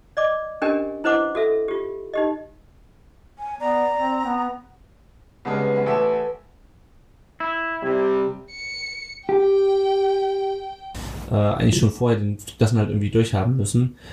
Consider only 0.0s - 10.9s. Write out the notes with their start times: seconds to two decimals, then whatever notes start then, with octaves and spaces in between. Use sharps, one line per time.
0.17 D5 D#5 D6
0.62 C#4 D4 G4 A#4 D#5 G#5
1.04 E4 B4 C5 D#5 F#5 D6
1.35 F#4 A4 E5
1.68 F4 G4
2.14 D#4 G4 D#5
3.38 G#5
3.60 B3 D5 A#5
3.96 C4
4.26 B3
5.45 C2 C#3 G#3 B3
5.75 B3 E5 G#5
5.86 A1 G#4 A4 B4 E5 E7
7.40 E4
7.83 C3 G3
8.51 C#7
9.29 G4 G5